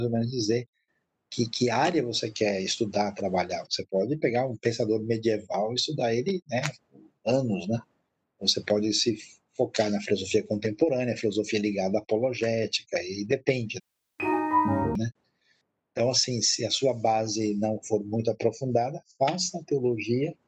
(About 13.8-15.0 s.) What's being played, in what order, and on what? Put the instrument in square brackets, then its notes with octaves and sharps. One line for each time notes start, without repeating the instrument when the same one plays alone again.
[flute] D#4 [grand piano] E4 F#4 D#7
[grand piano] G#5
B5
G2 G3 C#4
D2 A#3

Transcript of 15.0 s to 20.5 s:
né? Então, assim, se a sua base não for muito aprofundada, faça a teologia